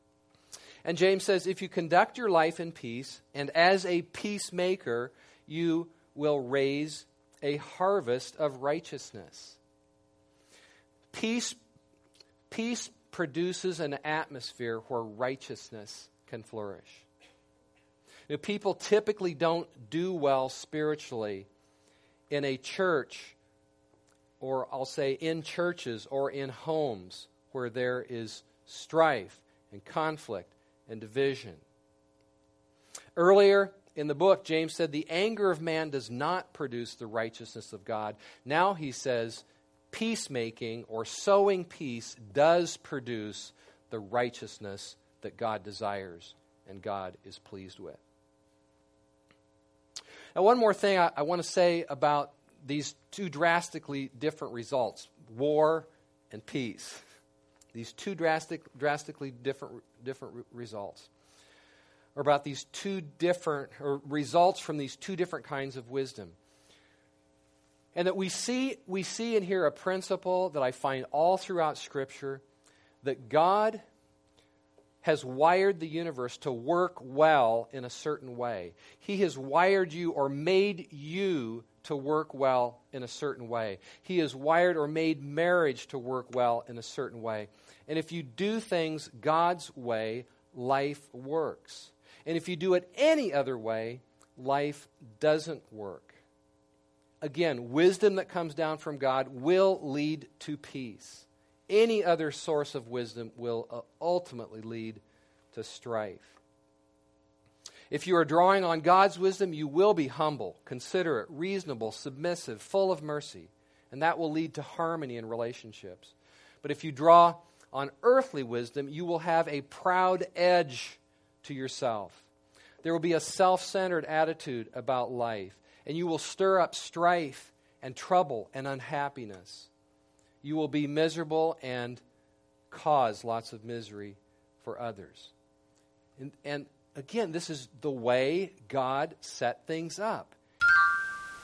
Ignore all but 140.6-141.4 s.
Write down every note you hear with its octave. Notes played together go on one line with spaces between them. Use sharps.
F6
G6
D6